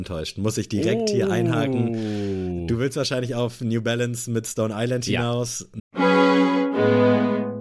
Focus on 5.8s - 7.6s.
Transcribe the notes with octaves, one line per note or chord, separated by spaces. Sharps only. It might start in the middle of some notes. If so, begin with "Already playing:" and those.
F#3 C#4 G#4 B4
A2 G#3 B3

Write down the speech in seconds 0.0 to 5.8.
enttäuscht. Muss ich direkt oh. hier einhaken. Du willst wahrscheinlich auf New Balance mit Stone Island hinaus ja.